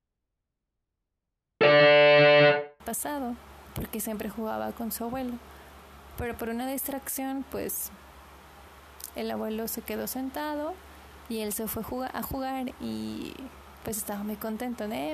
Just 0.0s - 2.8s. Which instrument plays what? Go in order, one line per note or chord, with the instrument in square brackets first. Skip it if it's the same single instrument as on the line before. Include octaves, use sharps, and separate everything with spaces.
[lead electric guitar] A4 D5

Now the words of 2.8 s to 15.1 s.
pasado porque siempre jugaba con su abuelo, pero por una distracción pues el abuelo se quedó sentado y él se fue a jugar y pues estaba muy contento, ¿eh?